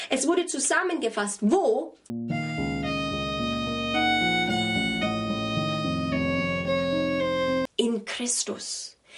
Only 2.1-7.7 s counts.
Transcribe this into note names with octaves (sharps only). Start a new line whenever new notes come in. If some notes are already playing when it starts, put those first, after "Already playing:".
Already playing: A#2
D#3 F5
C#2
C#2 D#5
C#2
A#2
A#3
D#4 F#5
F3
A2 F#5
A1
A2 D#5
A2
D#3
F2
F1 C#5
F1
C4 C#5
D#4
C4 C5
C4